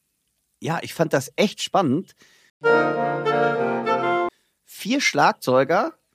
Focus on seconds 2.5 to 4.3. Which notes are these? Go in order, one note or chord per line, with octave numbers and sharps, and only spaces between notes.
D3 F3 A#3 D#4 A#4
D3 F3 A#3
D3 F3 A#3 A4
A#4
C3 F3 A#3
C3 F3 A#3 A4
F4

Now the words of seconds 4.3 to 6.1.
Vier Schlagzeuger